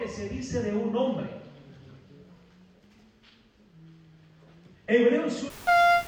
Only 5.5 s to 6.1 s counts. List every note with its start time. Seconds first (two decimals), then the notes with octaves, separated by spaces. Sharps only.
5.68 F5